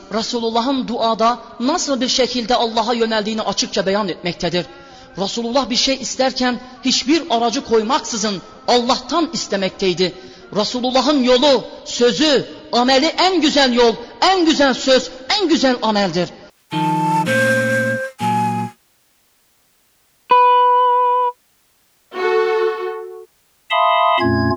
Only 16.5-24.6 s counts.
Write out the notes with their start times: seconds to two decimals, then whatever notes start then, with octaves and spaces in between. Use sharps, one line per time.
16.72 D#3 F3 D#4 A5
17.26 A#2 A3 C#4 C5
18.20 A#2 F#3 G#5
20.31 B4
22.16 F#4 A4
23.71 E5 F5 A5 B5 C6 D#6
24.20 F2 A#2 A3 C#4 F4 G#6